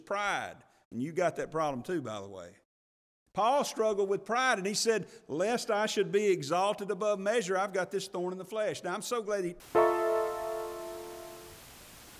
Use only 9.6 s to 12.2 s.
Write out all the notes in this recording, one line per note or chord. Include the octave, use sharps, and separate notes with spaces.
F4 A4 D#5 E5 A#5 C#6